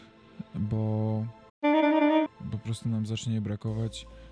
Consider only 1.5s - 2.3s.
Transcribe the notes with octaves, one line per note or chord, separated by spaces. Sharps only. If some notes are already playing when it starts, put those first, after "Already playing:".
D4
D#4
D4
D#4
D4
D#4